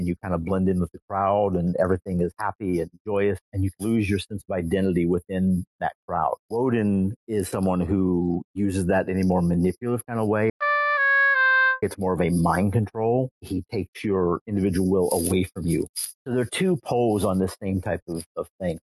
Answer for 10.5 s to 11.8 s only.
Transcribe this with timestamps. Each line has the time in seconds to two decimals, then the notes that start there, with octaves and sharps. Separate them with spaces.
10.61 D5
10.98 C#5
11.35 C5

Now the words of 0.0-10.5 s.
and you kind of blend in with the crowd and everything is happy and joyous and you lose your sense of identity within that crowd. Woden is someone who uses that in a more manipulative kind of way.